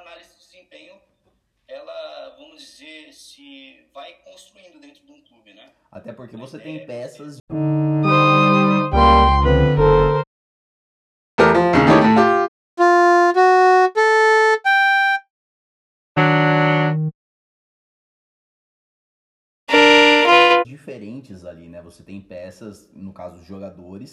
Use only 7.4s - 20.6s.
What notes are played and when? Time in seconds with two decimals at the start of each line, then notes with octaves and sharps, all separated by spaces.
7.52 D3 D#4
8.05 G3 C5 D#6
8.93 C#2 G3 A#3 G5 C6
9.43 D3 F3 C4 B4
9.78 F#1 A4 A#4 C5
11.38 E2 A3 G4 A#4
11.55 F3
11.73 D#2 C#3
11.87 D#3 A3 D#4 E4 G4 C#5
12.01 A2 A3
12.16 F4 G4
12.79 F4
13.36 F#4
13.97 A4
14.65 G5
16.17 D#3 F#3 D4
19.69 D4 A#4
20.26 F4 B4